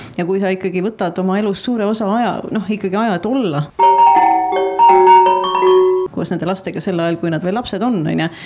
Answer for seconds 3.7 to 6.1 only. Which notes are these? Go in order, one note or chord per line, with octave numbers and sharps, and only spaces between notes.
G4 C#5 A#5
A#5
G5
E4 F#5
G5
G4 C#5
A#5
F#4 G5
A#5
C#5 B5
C#6
B5
F#4 C#6